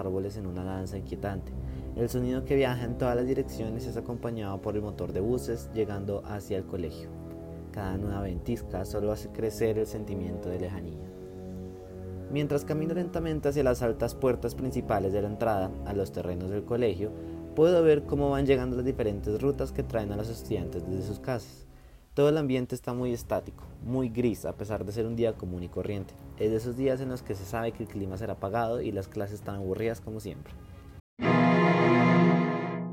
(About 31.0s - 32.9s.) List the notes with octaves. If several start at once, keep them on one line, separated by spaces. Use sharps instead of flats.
B2 D#3 F3 E4 F4 G#4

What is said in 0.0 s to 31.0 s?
árboles en una danza inquietante. El sonido que viaja en todas las direcciones es acompañado por el motor de buses llegando hacia el colegio. Cada nueva ventisca solo hace crecer el sentimiento de lejanía. Mientras camino lentamente hacia las altas puertas principales de la entrada a los terrenos del colegio, puedo ver cómo van llegando las diferentes rutas que traen a los estudiantes desde sus casas. Todo el ambiente está muy estático, muy gris, a pesar de ser un día común y corriente. Es de esos días en los que se sabe que el clima será apagado y las clases están aburridas como siempre.